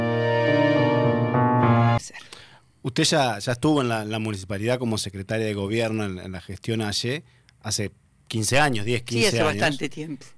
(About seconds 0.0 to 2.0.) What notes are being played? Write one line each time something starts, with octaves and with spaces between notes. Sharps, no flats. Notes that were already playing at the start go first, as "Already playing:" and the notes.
Already playing: A#2 D#4 A#4 D5
D3
B2
A#2
B2
A#2 F4 G#4 D5 F5 G#5